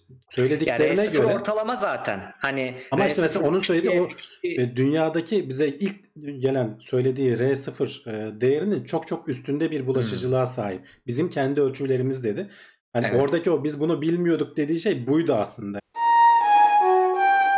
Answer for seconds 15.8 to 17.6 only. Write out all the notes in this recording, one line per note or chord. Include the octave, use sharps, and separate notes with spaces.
A#5
G#5
F#4
G5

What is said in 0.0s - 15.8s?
söylediklerine R0 göre ortalama zaten. Hani Ama işte R0 mesela onun söylediği o Türkiye- e, dünyadaki bize ilk gelen söylediği R0 e, değerinin çok çok üstünde bir bulaşıcılığa sahip. Bizim kendi ölçülerimiz dedi. Hani Evet. oradaki o biz bunu bilmiyorduk dediği şey buydu aslında.